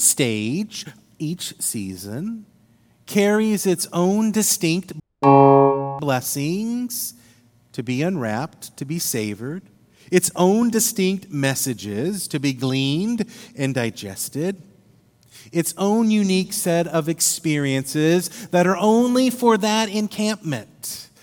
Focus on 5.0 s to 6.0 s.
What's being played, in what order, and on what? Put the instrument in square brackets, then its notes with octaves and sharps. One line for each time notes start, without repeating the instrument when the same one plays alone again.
[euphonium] C#3 [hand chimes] G#5 A#5 C#6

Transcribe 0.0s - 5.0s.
stage, each season, carries its own distinct